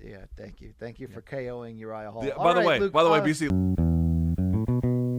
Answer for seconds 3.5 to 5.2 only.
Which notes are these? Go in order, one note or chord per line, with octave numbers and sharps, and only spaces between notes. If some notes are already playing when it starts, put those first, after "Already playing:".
Already playing: F#2
E2
F#2
A2
B2
B2